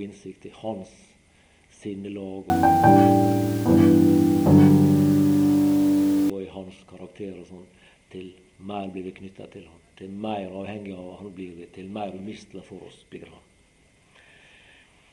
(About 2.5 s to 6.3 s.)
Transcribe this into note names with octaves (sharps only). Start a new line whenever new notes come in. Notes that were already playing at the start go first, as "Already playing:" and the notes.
Already playing: F#2 E3 B3 F#5
G5
A2 G3 D4 G5
G2 E3 B3
G2 D3 F#3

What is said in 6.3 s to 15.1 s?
og i hans karakter og sånn, til mer blir vi knytta til ham. Til mer avhengig av han blir vi, til mer umistelig for oss blir han.